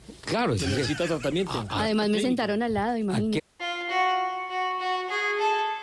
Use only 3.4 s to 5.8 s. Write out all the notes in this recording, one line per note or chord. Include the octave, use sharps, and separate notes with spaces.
F4
F#4
F#4
F#4
G#4
A4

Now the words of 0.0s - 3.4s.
Claro, Que necesita tratamiento. Además me sentaron al lado, imagínense.